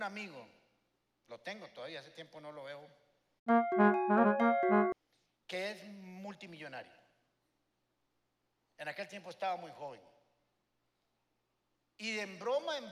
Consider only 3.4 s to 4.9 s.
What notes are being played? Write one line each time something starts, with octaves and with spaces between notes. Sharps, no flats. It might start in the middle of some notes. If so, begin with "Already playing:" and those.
A#3 F5
F#4
G#3
G#5
G#3
A#3 C#5
G#3
A#3 F5
F#4
G#3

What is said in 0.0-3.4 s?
amigo, lo tengo todavía, hace tiempo no lo veo,